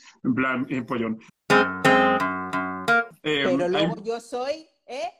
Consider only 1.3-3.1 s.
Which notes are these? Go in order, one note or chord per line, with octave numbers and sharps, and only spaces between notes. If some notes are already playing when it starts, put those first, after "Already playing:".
F#2 G#3 C4
F#2 G#3 C4
F#2
F#2
A#3